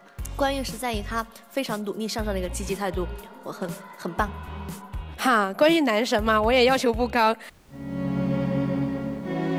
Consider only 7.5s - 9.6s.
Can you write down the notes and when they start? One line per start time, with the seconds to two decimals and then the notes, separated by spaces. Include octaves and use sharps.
7.71 D2 C#3 F#3 C#4
9.25 E3 G3 C#4 F#4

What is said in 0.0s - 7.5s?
关键是在于他非常努力向上的一个积极态度，我很很棒。哈，关于男神嘛，我也要求不高，